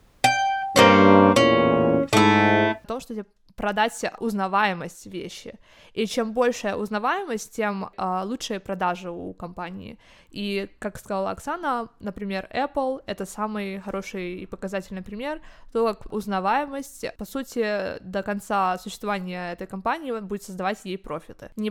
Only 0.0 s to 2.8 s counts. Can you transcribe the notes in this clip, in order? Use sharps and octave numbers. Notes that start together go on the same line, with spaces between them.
G5
G2 A#3 C4 C#4
A1 E2 A#2 C#4
G#2 A3 E4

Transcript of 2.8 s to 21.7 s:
том, что тебе продать узнаваемость вещи. И чем большая узнаваемость, тем э, лучшие продажи у компании. И, как сказала Оксана, например, Apple— это самый хороший и показательный пример, то как узнаваемость, по сути, до конца существования этой компании будет создавать ей профиты. Не